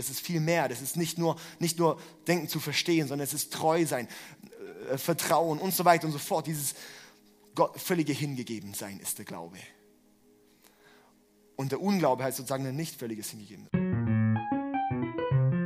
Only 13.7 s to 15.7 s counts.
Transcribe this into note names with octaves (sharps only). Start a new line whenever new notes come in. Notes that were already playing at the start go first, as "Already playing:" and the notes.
F#3
A#2
A2
G#5
C#4
G5
B2
E4
B4
C3
F3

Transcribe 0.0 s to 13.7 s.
Das ist viel mehr. Das ist nicht nur, nicht nur Denken zu verstehen, sondern es ist treu sein, äh, Vertrauen und so weiter und so fort. Dieses Gott, völlige Hingegebensein ist der Glaube. Und der Unglaube heißt sozusagen ein nicht völliges Hingegeben.